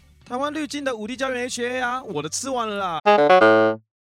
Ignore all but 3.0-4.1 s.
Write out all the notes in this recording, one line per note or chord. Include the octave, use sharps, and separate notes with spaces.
G#3
D3
F#3
A2